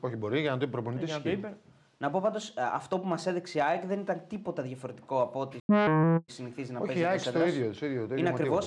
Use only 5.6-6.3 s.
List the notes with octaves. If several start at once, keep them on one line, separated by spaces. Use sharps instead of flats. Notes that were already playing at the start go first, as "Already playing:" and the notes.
G#3
D#3
E3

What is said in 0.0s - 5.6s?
Όχι μπορεί, για να το είπε προπονητής. Για να το είπε. Να πω πάντως αυτό που μας έδειξε η ΑΕΚ δεν ήταν τίποτα διαφορετικό από ό,τι